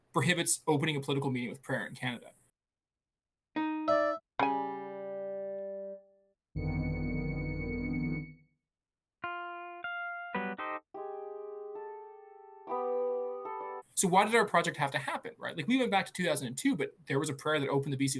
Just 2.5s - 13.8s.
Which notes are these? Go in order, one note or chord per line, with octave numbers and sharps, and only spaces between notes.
D#4
D5 E5
C#3 G3 G#5
G1 F2 D3 D#3 B3 C#7
F4
F5
F#3 G3 B3 B4
D#4 G4 A4 C5 D#5
G#3 G4
A4
B3 G4 B5 D6
A4
D5